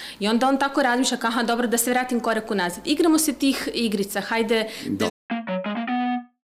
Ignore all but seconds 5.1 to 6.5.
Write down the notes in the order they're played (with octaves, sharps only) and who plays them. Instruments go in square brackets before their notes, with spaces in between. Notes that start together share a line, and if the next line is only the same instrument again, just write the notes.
[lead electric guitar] A#3
F#3
G#3
A#3
B3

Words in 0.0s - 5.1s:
I onda on tako razmišlja, aha, dobro, da se vratim korak unazad. Igramo se tih igrica, hajde da, Da.